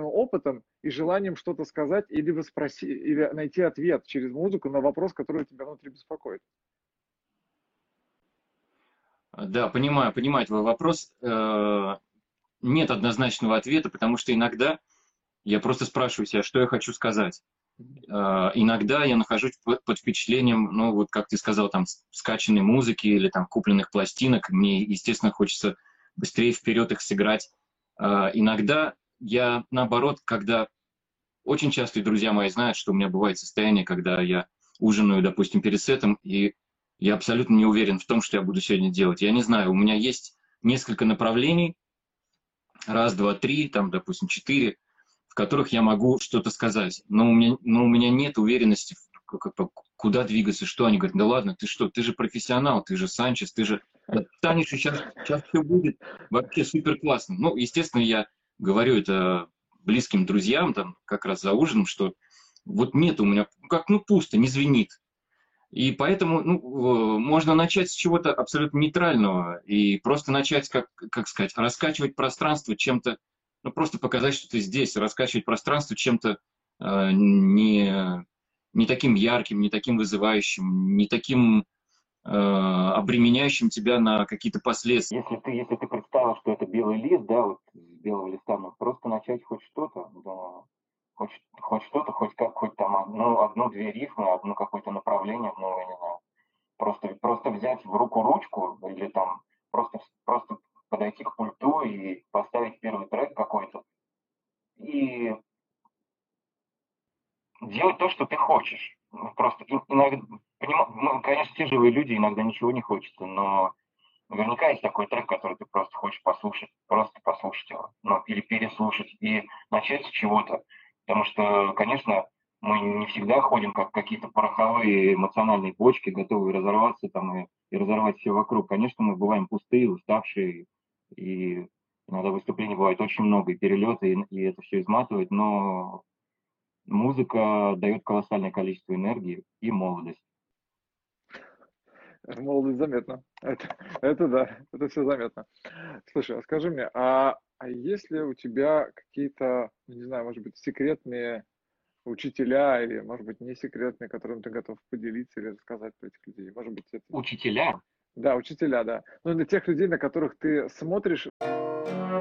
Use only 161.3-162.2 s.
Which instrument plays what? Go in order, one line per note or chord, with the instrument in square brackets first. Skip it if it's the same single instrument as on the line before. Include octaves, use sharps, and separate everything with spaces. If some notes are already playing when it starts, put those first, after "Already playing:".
[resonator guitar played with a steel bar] C3 F4 F5 [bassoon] D#3
[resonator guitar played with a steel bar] F#2 D3 A#3 [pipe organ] F#3